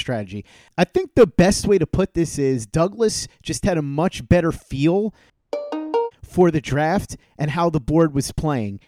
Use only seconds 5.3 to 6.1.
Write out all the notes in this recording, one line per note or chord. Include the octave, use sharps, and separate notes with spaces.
D5
D#4
A#4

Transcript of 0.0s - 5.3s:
strategy? I think the best way to put this is Douglas just had a much better feel